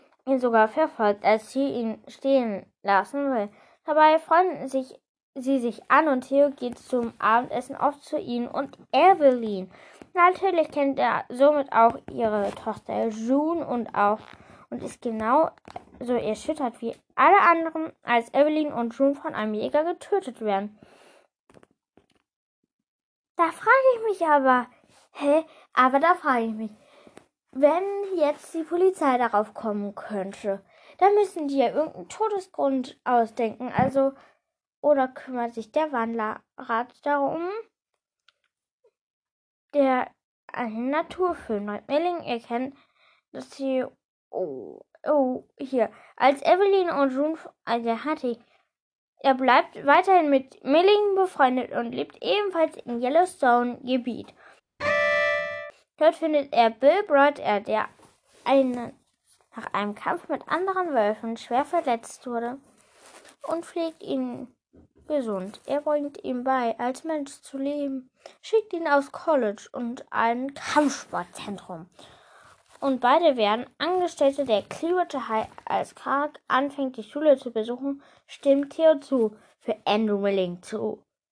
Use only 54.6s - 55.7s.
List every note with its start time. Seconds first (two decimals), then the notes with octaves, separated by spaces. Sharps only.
54.80 D5 E5